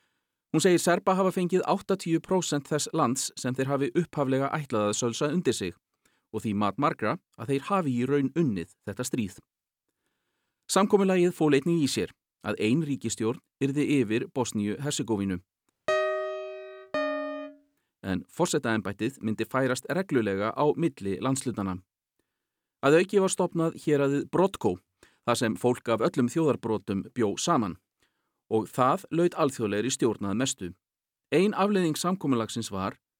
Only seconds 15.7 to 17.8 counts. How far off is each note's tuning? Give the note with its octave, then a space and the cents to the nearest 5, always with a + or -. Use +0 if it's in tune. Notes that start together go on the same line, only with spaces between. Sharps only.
G4 -45 D#5 +0
C#4 +35 D#5 -40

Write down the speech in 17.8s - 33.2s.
en fórsetaðanbættið myndi færast reglulega á milli landslutana. Að auki var stopnað hér aðið Brotko, þar sem fólk af öllum þjóðarbrotum bjó saman og það laud alþjóðleiri stjórnað mestu. Einn afleiðing samkominnlagsins var